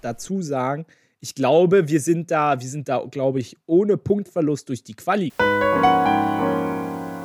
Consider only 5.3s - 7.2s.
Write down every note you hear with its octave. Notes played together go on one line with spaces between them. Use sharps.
G#2 B4
C#5
F3 A#3 C#4
F#5
G#2 G5
F3 A#3 C#4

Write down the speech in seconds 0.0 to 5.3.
dazu sagen, ich glaube, wir sind da, wir sind da, glaube ich, ohne Punktverlust durch die Quali